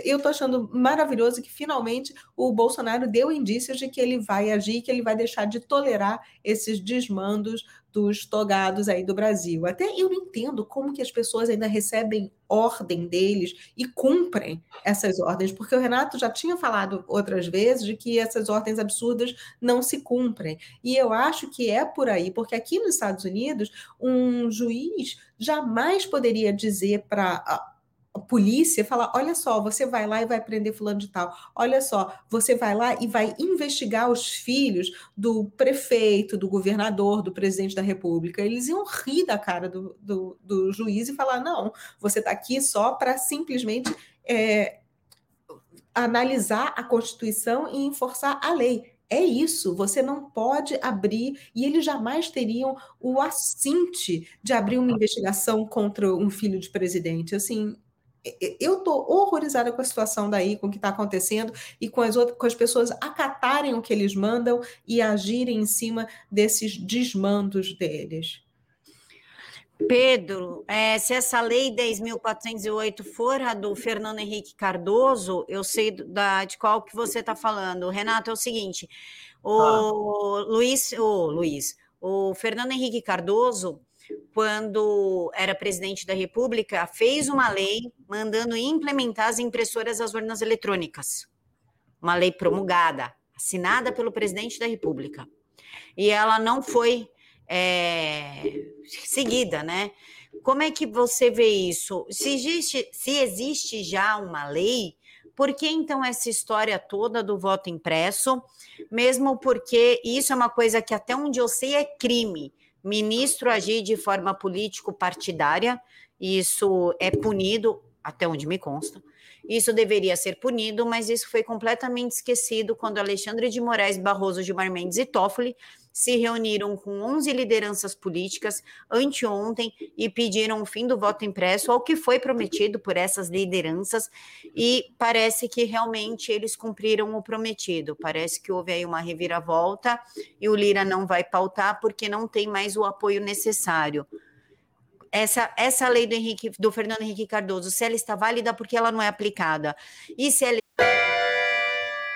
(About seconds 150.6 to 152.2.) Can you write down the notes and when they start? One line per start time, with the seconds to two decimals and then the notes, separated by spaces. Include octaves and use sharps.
150.79 B4 D5 F5 F#5 G#6 B6 D7